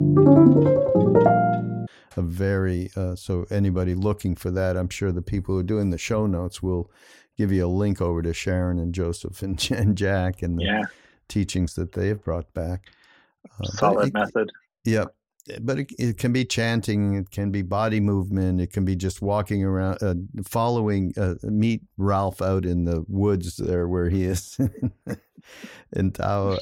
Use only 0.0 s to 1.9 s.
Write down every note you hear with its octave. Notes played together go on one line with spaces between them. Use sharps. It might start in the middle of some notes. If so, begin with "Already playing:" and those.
Already playing: G1 G2 F3
G4
C#4
E4
C4
A#4
C5
C#5
C5
A#1 A#2 G3 G#4
G4
A#4
F5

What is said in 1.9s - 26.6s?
a very, uh, so anybody looking for that, I'm sure the people who are doing the show notes will give you a link over to Sharon and Joseph and, and Jack and the yeah. teachings that they have brought back. Uh, Solid method. Yep. But it, it, can be chanting, it can be body movement, it can be just walking around, uh, following, uh, meet Ralph out in the woods there where he is in Tao.